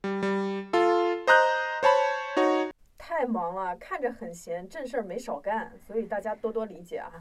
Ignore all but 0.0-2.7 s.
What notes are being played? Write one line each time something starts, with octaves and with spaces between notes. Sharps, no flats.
G3
G3
F4 A4
C5 D#5 A#5 F#6 G6
C5 C#5 A5 B5
D#4 F#4 C#5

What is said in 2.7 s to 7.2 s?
太忙了，看着很闲，正事儿没少干，所以大家多多理解啊。